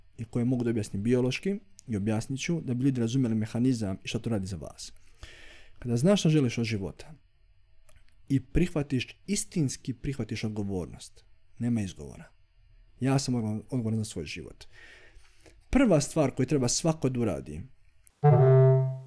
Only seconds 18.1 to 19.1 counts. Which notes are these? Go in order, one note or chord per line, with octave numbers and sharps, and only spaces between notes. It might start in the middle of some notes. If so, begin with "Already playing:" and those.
D3
B2
C3